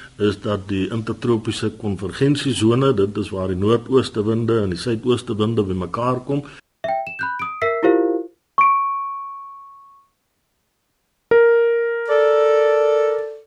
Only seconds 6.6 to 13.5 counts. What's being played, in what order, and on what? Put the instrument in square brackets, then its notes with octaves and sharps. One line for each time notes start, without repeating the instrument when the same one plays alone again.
[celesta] E5 G5
E7
B5 F#6 G6
D#6 D7
A#4 E5 E6 B6 C7
E4 F4 G4 A#4 C5 F5
C#6 D7
[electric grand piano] A#4
[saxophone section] A4 D5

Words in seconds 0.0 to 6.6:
is dat die intertropiese konvergensiesone, dit is waar die noordooste winde en die suidooste winde bymekaar kom,